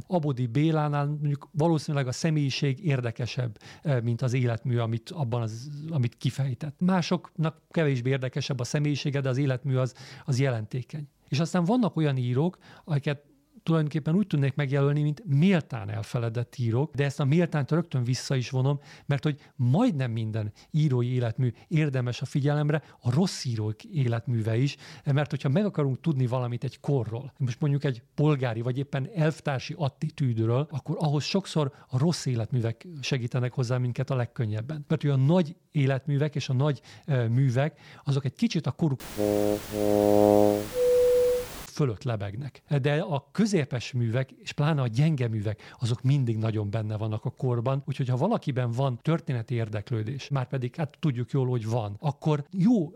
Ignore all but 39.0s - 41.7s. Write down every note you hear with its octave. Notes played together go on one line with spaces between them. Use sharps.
G#2
G#2
B4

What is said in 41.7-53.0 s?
fölött lebegnek. De a középes művek, és pláne a gyenge művek, azok mindig nagyon benne vannak a korban. Úgyhogy ha valakiben van történeti érdeklődés, már pedig hát tudjuk jól, hogy van, akkor jó